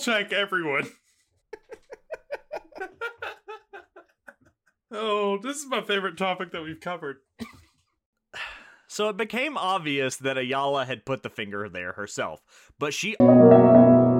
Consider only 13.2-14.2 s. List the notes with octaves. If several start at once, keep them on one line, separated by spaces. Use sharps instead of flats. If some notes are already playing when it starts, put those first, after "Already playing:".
Already playing: B2 C#5
D#5
F#3 A#3
E5
B2 E5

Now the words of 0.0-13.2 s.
check everyone. Oh, this is my favorite topic that we've covered. So it became obvious that Ayala had put the finger there herself, but she